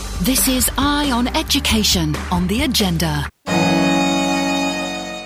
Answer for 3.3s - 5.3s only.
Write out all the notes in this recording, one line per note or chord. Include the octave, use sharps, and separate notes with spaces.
F#1 E3 C#4 D#5 F#5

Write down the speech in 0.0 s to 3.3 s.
This is Eye on Education on the agenda.